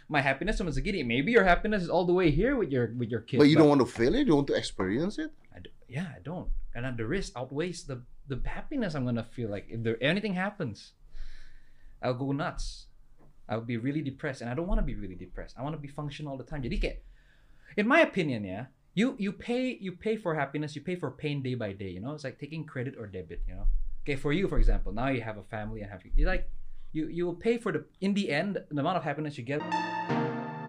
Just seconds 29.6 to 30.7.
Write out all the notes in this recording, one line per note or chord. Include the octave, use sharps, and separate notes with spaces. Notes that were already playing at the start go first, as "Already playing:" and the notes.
Already playing: A2 F3 D#4 A#5
A5
C3 D#3 A#3